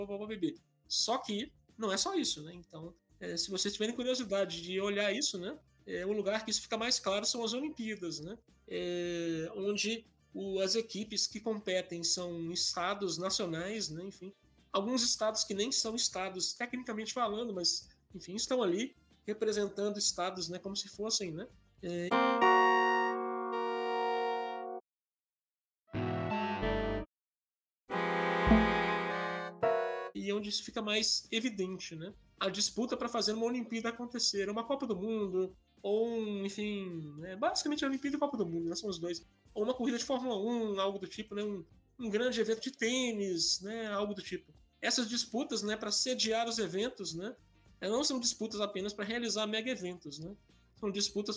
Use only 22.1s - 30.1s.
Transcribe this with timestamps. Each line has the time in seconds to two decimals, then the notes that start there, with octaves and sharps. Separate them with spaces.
22.11 A#3 C4 C5
22.42 F#4 A#5
23.53 A#4
25.94 E2 G#2 B2 F#4 E5
26.31 G2 G#3 A5
26.62 F#1 A3 D#4 E4 D5
27.90 F3 G#3 C4 G4 B4
28.47 A#1 A3
29.09 C5 D5 F#5
29.63 F#4 A#4 B4 C#5 E5 F5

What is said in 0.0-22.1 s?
blá, blá, blá, Só que não é só isso, né? Então, é, se vocês tiverem curiosidade de olhar isso, né? É, o lugar que isso fica mais claro são as Olimpíadas, né? É, onde o, as equipes que competem são estados nacionais, né? Enfim, alguns estados que nem são estados tecnicamente falando, mas enfim estão ali representando estados, né? Como se fossem, né? É,